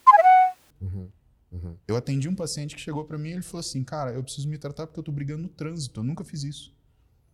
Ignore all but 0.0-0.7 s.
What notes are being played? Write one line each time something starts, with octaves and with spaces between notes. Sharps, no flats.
C6
G#5
E5
F#5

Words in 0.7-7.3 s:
Uhum, uhum. Eu atendi um paciente que chegou para mim e ele falou assim, cara, eu preciso me tratar porque eu estou brigando no trânsito, eu nunca fiz isso.